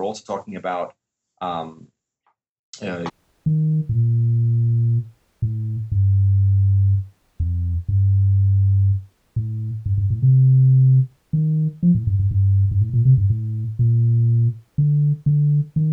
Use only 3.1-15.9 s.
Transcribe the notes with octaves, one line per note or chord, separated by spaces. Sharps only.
D#3
A2
A#2
A2
G2
F2
G2
A2
G2
G2
A2
C3
D#3
F3
A2
G2
G2
G2
G2
A2
A#2
C3
G2
A2
A#2
D3
D3
D#3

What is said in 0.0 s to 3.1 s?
also talking about um, uh,